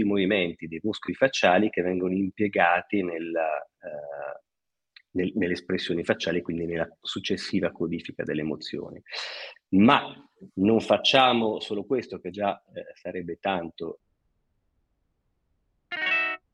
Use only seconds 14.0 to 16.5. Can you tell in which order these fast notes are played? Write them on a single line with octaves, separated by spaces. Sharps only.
F4 D#4 F#4 C#5 E5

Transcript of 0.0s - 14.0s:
movimenti dei muscoli facciali che vengono impiegati nella, eh, nel, nelle espressioni facciali, quindi nella successiva codifica delle emozioni. Ma non facciamo solo questo, che già eh, sarebbe tanto